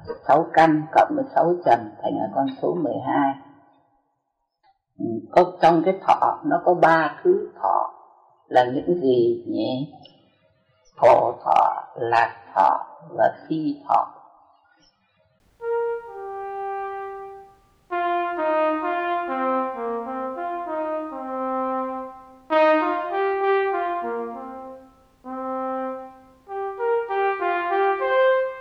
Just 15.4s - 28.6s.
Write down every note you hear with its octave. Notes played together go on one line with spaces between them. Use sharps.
A#4
G4
F4
D#4
F4
C4
A#3
C4
F4
D#4
C4
D#4
F4
G4
G4
F4
A#3
C4
C4
G4
A#4
G4
F4
G4
C5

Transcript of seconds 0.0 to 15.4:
sáu căn cộng với sáu trần thành là con số 12 ừ, có trong cái thọ, nó có ba thứ thọ. Là những gì nhỉ? Khổ thọ, lạc thọ và phi thọ.